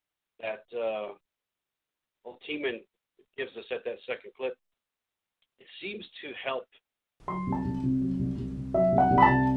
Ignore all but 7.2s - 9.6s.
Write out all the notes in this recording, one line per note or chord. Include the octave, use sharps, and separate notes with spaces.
F#3 C6
C2
A5
C2
C3
F#3
C2
C2
C3
F#3 E5
C2
F#5
C2
B5
A5
C3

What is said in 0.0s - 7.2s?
that uh, old Tiemann gives us at that second clip, it seems to help